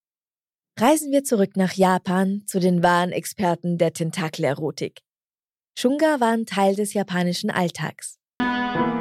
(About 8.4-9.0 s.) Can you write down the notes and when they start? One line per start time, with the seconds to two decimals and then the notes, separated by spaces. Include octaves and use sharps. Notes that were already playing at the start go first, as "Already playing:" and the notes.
Already playing: G#3 B3
8.75 E3 A#3 E4